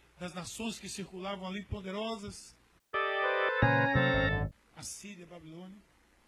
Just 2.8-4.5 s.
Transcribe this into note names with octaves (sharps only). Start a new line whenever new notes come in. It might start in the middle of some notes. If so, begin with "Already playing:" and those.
G4 A4 D5 D#5
B4 C5
A#2 C#3 E3 C#4 G#5 A#5 A#6
C3 F#3 A#3 C4 A4 C5
G#1 F#2
D3